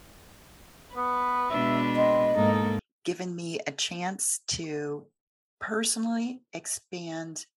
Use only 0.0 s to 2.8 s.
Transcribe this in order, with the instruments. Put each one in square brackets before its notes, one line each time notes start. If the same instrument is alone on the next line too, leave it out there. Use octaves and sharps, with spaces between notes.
[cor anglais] B3 [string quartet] B4
[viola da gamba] B2 G#3 D4 [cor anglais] E5
[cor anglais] C4 [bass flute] D#5
[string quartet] G#2 A4 [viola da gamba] A#3 [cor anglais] D#4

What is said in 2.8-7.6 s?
given me a chance to personally expand